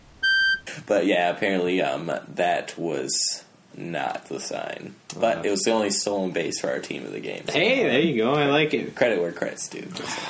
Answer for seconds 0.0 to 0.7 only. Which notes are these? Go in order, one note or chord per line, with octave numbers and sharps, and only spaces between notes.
G6